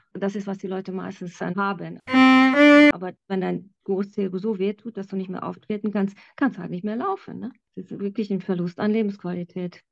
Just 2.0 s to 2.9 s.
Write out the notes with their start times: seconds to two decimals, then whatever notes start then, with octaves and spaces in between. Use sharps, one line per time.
2.11 C4
2.57 D4